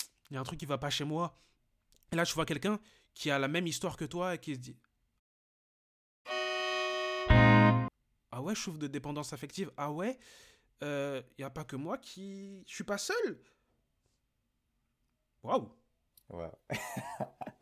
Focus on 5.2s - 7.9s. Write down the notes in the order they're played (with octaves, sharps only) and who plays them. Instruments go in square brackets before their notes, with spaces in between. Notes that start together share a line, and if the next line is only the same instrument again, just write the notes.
[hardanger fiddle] F#4 D#5
[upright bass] A#2 [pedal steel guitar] G#3 D#4 [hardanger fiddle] C4 F4